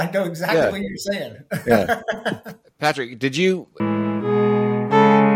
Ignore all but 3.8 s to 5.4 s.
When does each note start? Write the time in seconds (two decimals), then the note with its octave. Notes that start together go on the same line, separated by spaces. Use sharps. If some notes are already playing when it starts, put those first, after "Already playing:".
Already playing: A2 E3 G#3
4.23 B2 G#3 G#4
4.90 C#3 G#3 A4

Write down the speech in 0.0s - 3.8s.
I know exactly Yeah. what you're saying. Yeah, Patrick, did you?